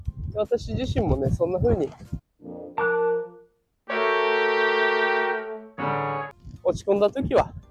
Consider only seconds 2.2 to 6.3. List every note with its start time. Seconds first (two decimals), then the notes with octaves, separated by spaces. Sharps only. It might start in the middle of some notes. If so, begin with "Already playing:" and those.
2.41 F2 A#2 D4
2.78 F3 A#4 A5 D6 F#6
3.90 A3 F#4 G4 A#4 C#5 E5 G5
5.78 A1 D3 G3 G#4 C#5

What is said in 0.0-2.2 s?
私自身もね、そんな風に